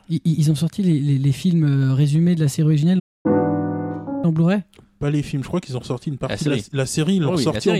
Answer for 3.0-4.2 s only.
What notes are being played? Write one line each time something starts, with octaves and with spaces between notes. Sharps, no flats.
G#2 E3 B3 D4 F#4
C#4